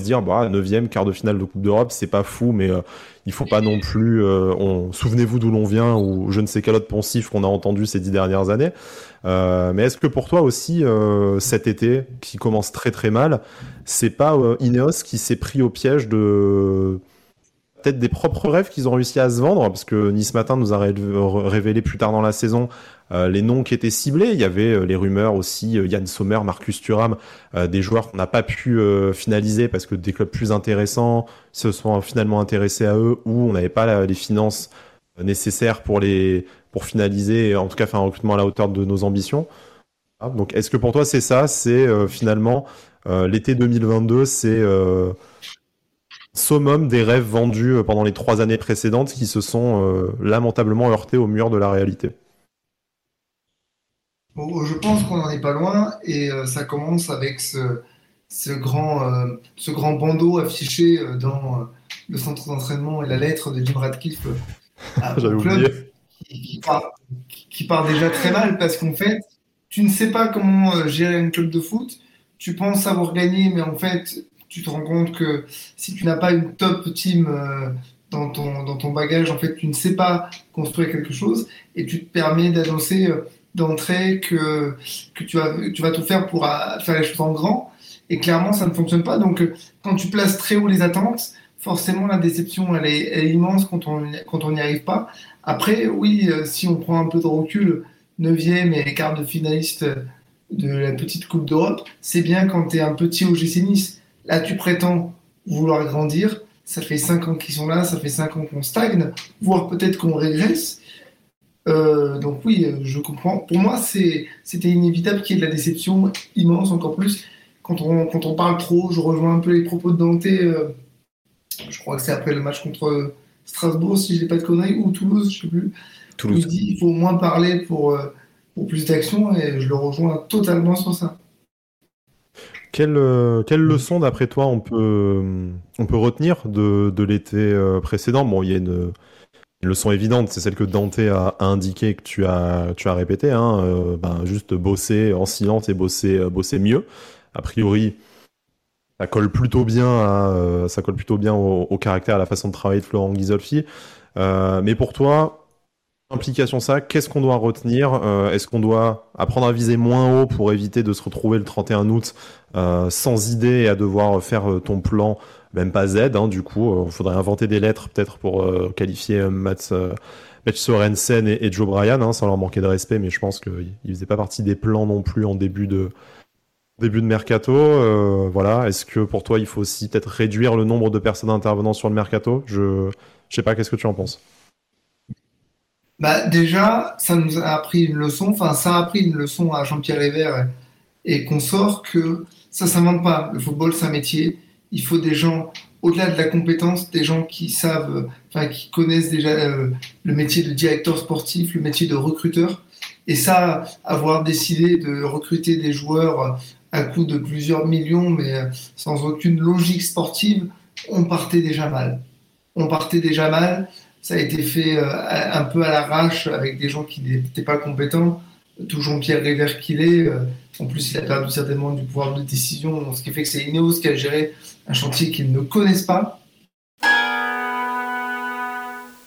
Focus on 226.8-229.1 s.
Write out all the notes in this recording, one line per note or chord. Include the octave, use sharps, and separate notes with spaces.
B3 G#4 A#4 D5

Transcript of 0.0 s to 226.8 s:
se dire, bah, 9 quart de finale de Coupe d'Europe, c'est pas fou, mais il faut pas non plus. Souvenez-vous d'où l'on vient, ou je ne sais quel autre poncif qu'on a entendu ces dix dernières années. mais est-ce que pour toi aussi, cet été, qui commence très très mal, c'est pas Ineos qui s'est pris au piège de peut-être des propres rêves qu'ils ont réussi à se vendre, parce que Nice Matin nous a révélé plus tard dans la saison euh, les noms qui étaient ciblés. Il y avait euh, les rumeurs aussi, euh, Yann Sommer, Marcus Thuram, euh, des joueurs qu'on n'a pas pu euh, finaliser parce que des clubs plus intéressants se sont finalement intéressés à eux ou on n'avait pas les finances nécessaires pour les pour finaliser, en tout cas faire un recrutement à la hauteur de nos ambitions. Ah, donc est-ce que pour toi c'est ça, c'est finalement l'été 2022, c'est summum des rêves vendus pendant les trois années précédentes qui se sont euh, lamentablement heurtés au mur de la réalité? Bon, je pense qu'on n'en est pas loin et euh, ça commence avec ce, ce grand, euh, ce grand bandeau affiché euh, dans le centre d'entraînement et la lettre de Jim Radcliffe oublié. Qui, qui, part, qui, part, déjà très mal parce qu'en fait, tu ne sais pas comment gérer un club de foot. Tu penses avoir gagné, mais en fait, tu te rends compte que si tu n'as pas une top team dans, ton, dans ton bagage, en fait, tu ne sais pas construire quelque chose et tu te permets d'annoncer d'entrée que, que tu, vas, tu vas tout faire pour euh, faire les choses en grand. Et clairement, ça ne fonctionne pas. Donc, quand tu places très haut les attentes, forcément, la déception, elle est, immense quand on quand on n'y arrive pas. Après, oui, si on prend un peu de recul, 9e et quart de finaliste de la petite Coupe d'Europe, c'est bien quand tu es un petit au GC Nice. Là, tu prétends vouloir grandir. Ça fait 5 ans qu'ils sont là, ça fait 5 ans qu'on stagne, voire peut-être qu'on régresse. Euh, donc oui, je comprends. Pour moi, c'était inévitable qu'il y ait de la déception immense, encore plus quand on, quand on parle trop. Je rejoins un peu les propos de Dante. Euh, je crois que c'est après le match contre Strasbourg, si je n'ai pas de conneries, ou Toulouse, je ne sais plus. Toulouse. Il dit qu'il faut moins parler pour, euh, pour plus d'action, et je le rejoins totalement sur ça. Quelle, euh, quelle, leçon, d'après toi, on peut, on peut retenir de, de l'été euh, précédent? Bon, il y a une, une leçon évidente, c'est celle que Dante a, a indiqué, que tu as, tu as répété. Hein, euh, ben, juste bosser en silence et bosser, bosser mieux. A priori, ça colle plutôt bien, à, ça colle plutôt bien au, caractère, à la façon de travailler de Florent Ghisolfi. mais pour toi, implication ça, qu'est-ce qu'on doit retenir euh, Est-ce qu'on doit apprendre à viser moins haut pour éviter de se retrouver le 31 août euh, sans idée et à devoir faire euh, ton plan, même pas Z, hein, du coup, il faudrait inventer des lettres peut-être pour qualifier Mats, Mats Sorensen et, et, Joe Bryan, hein, sans leur manquer de respect, mais je pense qu'ils ne faisaient pas partie des plans non plus en début de, début de mercato. voilà, est-ce que pour toi il faut aussi peut-être réduire le nombre de personnes intervenant sur le mercato? Je je sais pas, qu'est-ce que tu en penses? Bah, déjà, ça nous a appris une leçon, enfin, ça a appris une leçon à Jean-Pierre Hébert et, qu'on sort que ça ne s'invente pas. Le football, c'est un métier. Il faut des gens, au-delà de la compétence, des gens qui savent, enfin, qui connaissent déjà euh, le métier de directeur sportif, le métier de recruteur. Et ça, avoir décidé de recruter des joueurs à coût de plusieurs millions, mais sans aucune logique sportive, on partait déjà mal. On partait déjà mal ça a été fait euh, un peu à l'arrache avec des gens qui n'étaient pas compétents. Tout Jean-Pierre River qu'il est. Euh, en plus, il a perdu certainement du pouvoir de décision, ce qui fait que c'est Ineos qui a géré un chantier qu'ils ne connaissent pas.